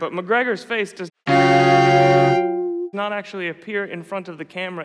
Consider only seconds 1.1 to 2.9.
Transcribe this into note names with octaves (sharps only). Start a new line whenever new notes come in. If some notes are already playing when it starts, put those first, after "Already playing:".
C#3 F#3 F4 F5 G5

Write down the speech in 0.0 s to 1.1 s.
but McGregor's face does